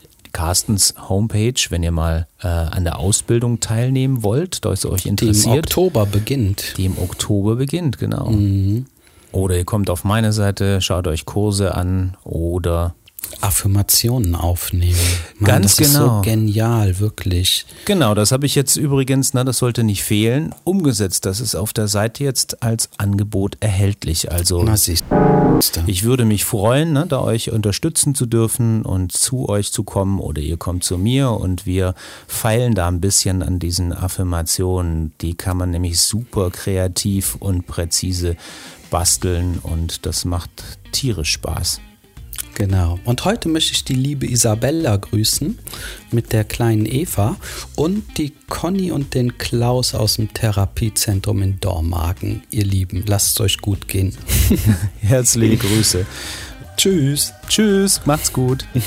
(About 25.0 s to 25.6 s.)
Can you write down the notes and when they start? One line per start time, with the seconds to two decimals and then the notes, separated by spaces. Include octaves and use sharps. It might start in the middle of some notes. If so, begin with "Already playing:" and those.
25.11 F2 D3 G3 D4 G#4
25.44 C3 D#3 A#3